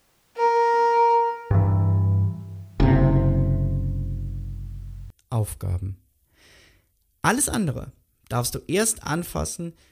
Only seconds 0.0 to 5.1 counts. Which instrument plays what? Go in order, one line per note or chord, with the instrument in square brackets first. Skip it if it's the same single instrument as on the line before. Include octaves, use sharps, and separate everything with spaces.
[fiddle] A#4
[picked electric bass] G2 E3
[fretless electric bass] F#1 C3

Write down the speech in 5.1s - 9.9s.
Aufgaben. Alles andere darfst du erst anfassen,